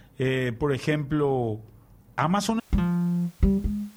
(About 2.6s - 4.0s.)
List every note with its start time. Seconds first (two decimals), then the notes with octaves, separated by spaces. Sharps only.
2.73 G3
2.78 F3
3.43 G3
3.64 G#3